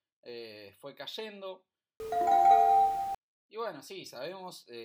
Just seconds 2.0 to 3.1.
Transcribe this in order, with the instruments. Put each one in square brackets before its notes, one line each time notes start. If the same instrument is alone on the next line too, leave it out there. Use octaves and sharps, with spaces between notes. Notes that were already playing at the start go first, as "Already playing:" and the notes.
Already playing: [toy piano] A4
F5
F4
G5
F5
G5
A4 F5